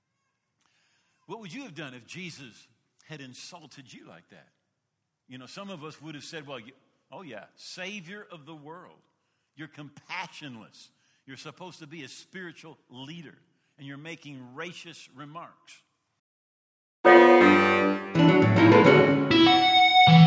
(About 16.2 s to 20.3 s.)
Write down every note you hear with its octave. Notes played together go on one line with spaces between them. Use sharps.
F3 B3 F4 A4 C#5
G2 G3
E3 D4
F#3
A2
F3 D#4 E4
G#3 A#3 A4 B4
D3 G#3 C#4 F#4
E4
F#5
E3